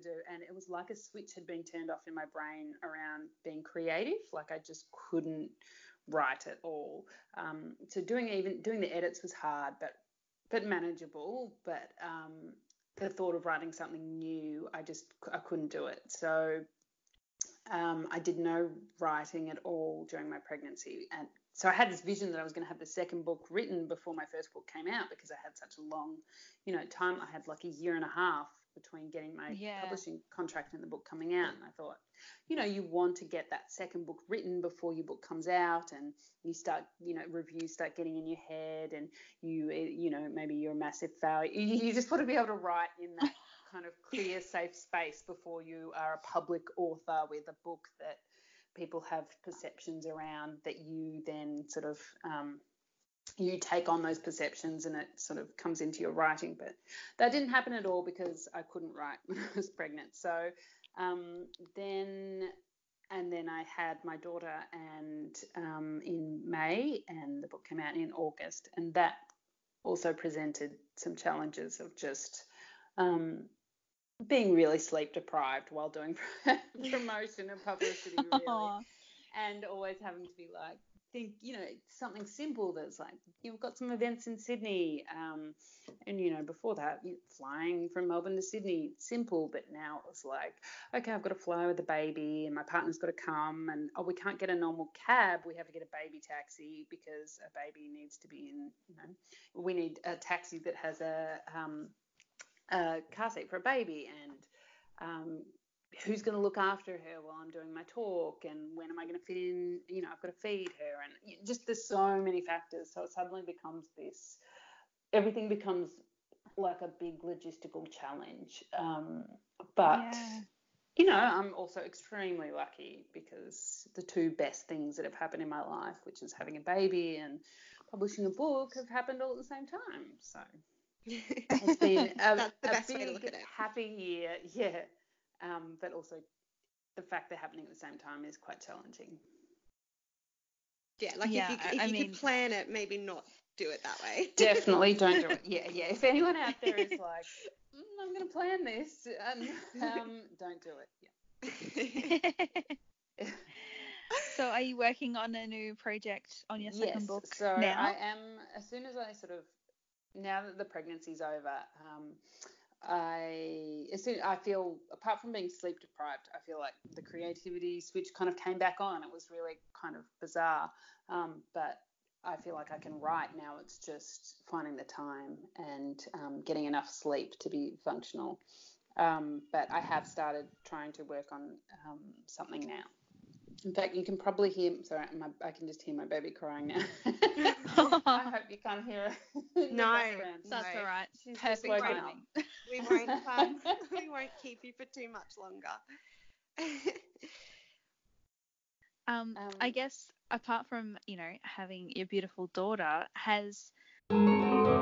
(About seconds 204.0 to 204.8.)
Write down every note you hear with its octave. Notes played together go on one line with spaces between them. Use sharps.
G#3 A#4 A5 A#5
C4 C#5
C4 F#4
A4 C#5 C6
E2 C3 C4 D6 D#6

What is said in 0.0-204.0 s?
do, and it was like a switch had been turned off in my brain around being creative. Like I just couldn't write at all. Um, so doing even doing the edits was hard, but but manageable. But um, the thought of writing something new, I just I couldn't do it. So um, I did no writing at all during my pregnancy, and so I had this vision that I was going to have the second book written before my first book came out because I had such a long, you know, time. I had like a year and a half between getting my yeah. publishing contract and the book coming out. And I thought, you know, you want to get that second book written before your book comes out, and you start, you know, reviews start getting in your head, and you, you know, maybe you're a massive failure. You just want to be able to write in that kind of clear, safe space before you are a public author with a book that people have perceptions around that you then sort of um, you take on those perceptions and it sort of comes into your writing. But that didn't happen at all because I couldn't write when I was pregnant. So um, then and then I had my daughter and um, in May and the book came out in August and that also presented some challenges of just um, being really sleep deprived while doing promotion and publicity, really, and always having to be like, think, you know, something simple that's like, you've got some events in Sydney, um, and you know, before that, you flying from Melbourne to Sydney, simple, but now it was like, okay, I've got to fly with the baby, and my partner's got to come, and oh, we can't get a normal cab, we have to get a baby taxi because a baby needs to be in, you know, we need a taxi that has a um, a car seat for a baby and um, who's going to look after her while I'm doing my talk and when am I going to fit in, you know, I've got to feed her and just there's so many factors. So it suddenly becomes this, everything becomes like a big logistical challenge. Um, but, Yeah. you know, I'm also extremely lucky because the two best things that have happened in my life, which is having a baby and publishing a book, have happened all at the same time. So it's been a, a big, way to look at it. happy year, yeah. Um, but also the fact they're happening at the same time is quite challenging. Yeah, like Yeah, if you, if I you mean- could plan it, maybe not do it that way. Definitely don't do it. Yeah, yeah. If anyone out there is like, mm, I'm going to plan this, and um, don't do it. Yeah. so are you working on a new project on your second yes. book so now? I am. As soon as I sort of now that the pregnancy's over, um, I as soon I feel apart from being sleep deprived, I feel like the creativity switch kind of came back on. It was really kind of bizarre, um, but I feel like I can write now. It's just finding the time and um, getting enough sleep to be functional. Um, but I have started trying to work on um, something now. In fact, you can probably hear. Sorry, my, I can just hear my baby crying now. I hope you can't hear her. in the No. That's No. all right. She's just woken up. we won't um, we won't keep you for too much longer. Um, I Um, guess apart from you know having your beautiful daughter, has